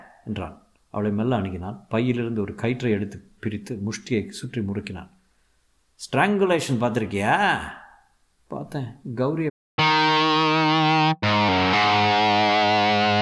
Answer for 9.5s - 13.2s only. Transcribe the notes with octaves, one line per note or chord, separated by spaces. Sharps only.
D#3
G#2
F#2
G#2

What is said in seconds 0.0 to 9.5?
என்றான். அவளை மெல்ல அணுகினான். பையிலிருந்து ஒரு கயிற்றை எடுத்து பிரித்து முஷ்டியை சுற்றி முறுக்கினான். ஸ்ட்ராங்குலேஷன் பார்த்துருக்கியா? பார்த்தேன். கௌரியை